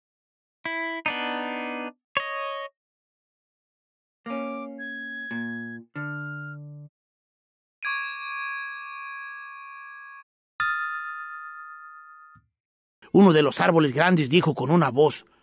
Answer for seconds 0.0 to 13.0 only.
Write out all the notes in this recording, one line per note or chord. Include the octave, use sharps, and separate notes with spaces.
E4
B3 D4 D#4
C#5 D#5
A#3 C#4 D6
G#6
A#2
D3 F6
C#6 D6 G#6 D7 D#7
D#6 F6 A6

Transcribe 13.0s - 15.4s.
Uno de los árboles grandes dijo con una voz